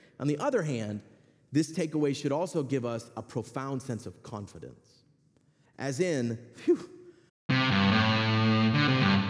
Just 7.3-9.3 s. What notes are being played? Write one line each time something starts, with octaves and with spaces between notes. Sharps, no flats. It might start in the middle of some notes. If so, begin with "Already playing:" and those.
C3
G2
A2
D3
C3
G2